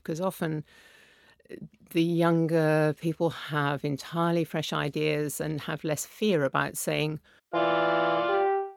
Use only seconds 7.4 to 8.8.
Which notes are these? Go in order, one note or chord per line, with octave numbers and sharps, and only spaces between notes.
E3 F4 D5 F6
G4